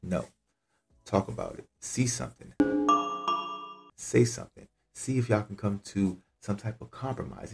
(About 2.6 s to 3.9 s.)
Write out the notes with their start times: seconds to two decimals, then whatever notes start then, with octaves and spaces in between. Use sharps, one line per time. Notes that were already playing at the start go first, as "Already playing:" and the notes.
Already playing: D4 G#4 C5
2.89 B5 D6
3.28 B5 D6